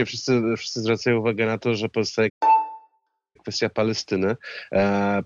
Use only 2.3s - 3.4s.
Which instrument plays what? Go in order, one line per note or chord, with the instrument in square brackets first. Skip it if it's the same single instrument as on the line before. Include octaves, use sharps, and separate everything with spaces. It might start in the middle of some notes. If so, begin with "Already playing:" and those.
[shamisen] A5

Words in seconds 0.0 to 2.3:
wszyscy, wszyscy zwracają uwagę na to, że pozostaje